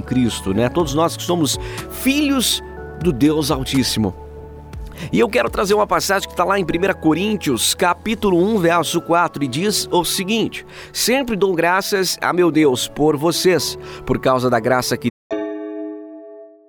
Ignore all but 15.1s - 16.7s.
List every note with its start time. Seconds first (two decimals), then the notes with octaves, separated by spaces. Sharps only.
15.31 D#4 G#4 E5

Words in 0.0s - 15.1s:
Cristo, né? Todos nós que somos filhos do Deus Altíssimo. E eu quero trazer uma passagem que está lá em 1 Coríntios, capítulo 1, verso 4, e diz o seguinte: Sempre dou graças a meu Deus por vocês, por causa da graça que